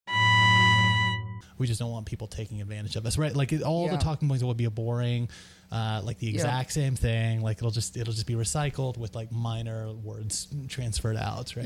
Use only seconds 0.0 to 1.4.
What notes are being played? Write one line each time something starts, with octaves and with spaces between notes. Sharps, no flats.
F#2 A2 F#3 B5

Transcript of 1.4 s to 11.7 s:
We just don't want people taking advantage of us, right? Like all yeah. the talking points will be a boring uh, like the exact yeah. same thing. Like it'll just it'll just be recycled with like minor words transferred out, right?